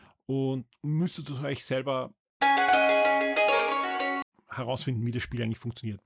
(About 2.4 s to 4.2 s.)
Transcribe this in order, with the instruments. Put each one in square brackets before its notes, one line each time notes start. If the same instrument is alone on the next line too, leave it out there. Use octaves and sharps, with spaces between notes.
[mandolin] C#4 G#5
G#4 F#5
F#5
C#4 D#5
G#4
C#4
G#4
G#4 D#5
A#3 C#5
A#4
C#4 C#5
F#4
C#4 C#5